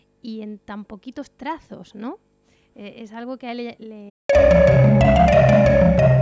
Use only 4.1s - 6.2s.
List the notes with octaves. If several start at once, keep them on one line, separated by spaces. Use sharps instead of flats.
C#5
C#2 D5
F3 C#5
C3 C#5
G#3
C#2 E5
F3 F5
D5
C3 D#5
G#3 D5
C#2 C#5
F3
C3 D#5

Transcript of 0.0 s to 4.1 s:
y en tan poquitos trazos, ¿no? Eh, es algo que a él